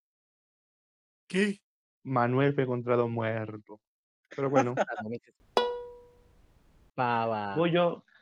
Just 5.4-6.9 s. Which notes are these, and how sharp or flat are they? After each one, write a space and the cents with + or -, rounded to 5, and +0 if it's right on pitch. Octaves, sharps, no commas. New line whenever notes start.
B4 -30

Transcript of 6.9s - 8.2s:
voy yo,